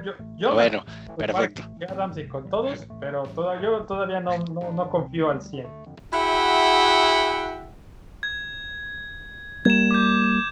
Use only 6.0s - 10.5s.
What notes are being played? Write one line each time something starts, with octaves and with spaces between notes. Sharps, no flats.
E4 F#4 G#4 E5 F#5 G5
G#6
G3 A#3 G#6 E7
D6 G6